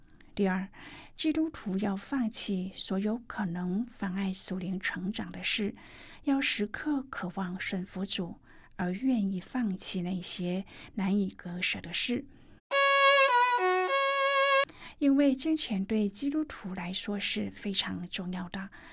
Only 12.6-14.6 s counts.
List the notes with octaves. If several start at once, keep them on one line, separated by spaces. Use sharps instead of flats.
C#5
B4
F#4
C#5